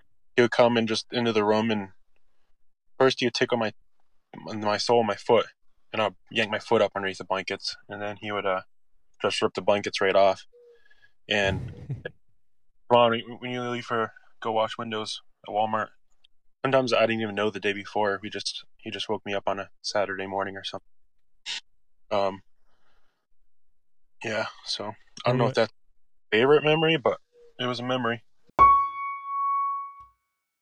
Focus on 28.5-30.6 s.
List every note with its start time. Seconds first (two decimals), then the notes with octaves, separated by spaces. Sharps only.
28.59 C#6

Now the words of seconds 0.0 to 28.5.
he would come and just into the room and first he would tickle my my sole my foot and I'd yank my foot up underneath the blankets and then he would uh just rip the blankets right off. And come on, when- when you leave for go wash windows at Walmart, sometimes I didn't even know the day before. We just he just woke me up on a Saturday morning or something. Um, yeah. So I don't know if that's a favorite memory, but it was a memory.